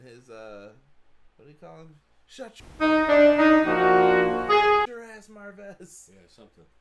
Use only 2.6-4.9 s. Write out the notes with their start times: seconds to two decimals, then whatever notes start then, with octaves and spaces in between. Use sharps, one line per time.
2.81 D#4
3.09 D4
3.37 D#4
3.65 F3 A#3 D4 F#4
4.49 G#4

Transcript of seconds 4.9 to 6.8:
your ass, Marvez. Yeah, something,